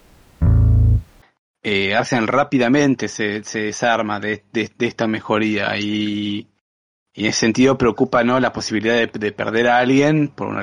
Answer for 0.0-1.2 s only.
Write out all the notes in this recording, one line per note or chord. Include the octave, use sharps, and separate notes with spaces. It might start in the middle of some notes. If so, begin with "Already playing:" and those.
A1 E2